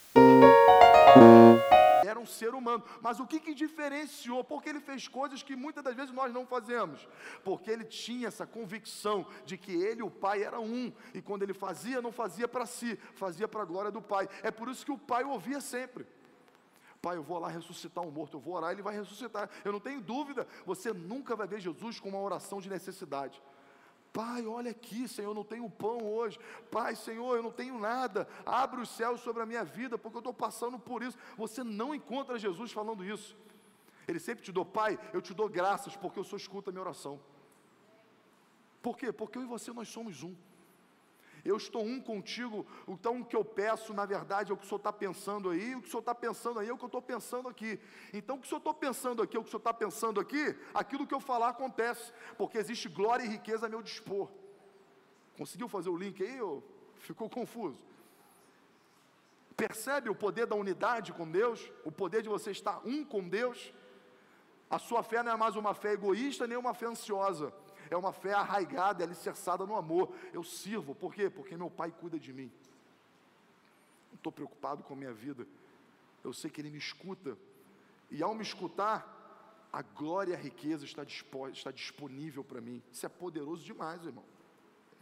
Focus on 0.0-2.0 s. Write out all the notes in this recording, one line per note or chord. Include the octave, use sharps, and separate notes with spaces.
C3 A#4
A#4 C#5
F#5
F5
D#5
C#5 F5
C3
A#2
D#5 F#5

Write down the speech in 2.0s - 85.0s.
era um ser humano. Mas o que, que diferenciou? Porque ele fez coisas que muitas das vezes nós não fazemos. Porque ele tinha essa convicção de que ele e o Pai eram um. E quando ele fazia, não fazia para si, fazia para a glória do Pai. É por isso que o Pai ouvia sempre. Pai, eu vou lá ressuscitar um morto, eu vou orar, ele vai ressuscitar. Eu não tenho dúvida, você nunca vai ver Jesus com uma oração de necessidade. Pai, olha aqui, Senhor, eu não tenho pão hoje. Pai, Senhor, eu não tenho nada. Abre os céus sobre a minha vida, porque eu estou passando por isso. Você não encontra Jesus falando isso. Ele sempre te dou, Pai, eu te dou graças, porque o Senhor escuta a minha oração. Por quê? Porque eu e você nós somos um eu estou um contigo, então o que eu peço, na verdade, é o que o Senhor está pensando aí, o que o Senhor está pensando aí é o que eu estou pensando aqui. Então, o que o Senhor está pensando aqui, é o que o Senhor está pensando aqui, aquilo que eu falar acontece, porque existe glória e riqueza a meu dispor. Conseguiu fazer o link aí ou ficou confuso? Percebe o poder da unidade com Deus, o poder de você estar um com Deus? A sua fé não é mais uma fé egoísta nem uma fé ansiosa é uma fé arraigada, alicerçada no amor. Eu sirvo, por quê? Porque meu pai cuida de mim. Não estou preocupado com a minha vida. Eu sei que ele me escuta. E ao me escutar, a glória e a riqueza está, está disponível para mim. Isso é poderoso demais, irmão.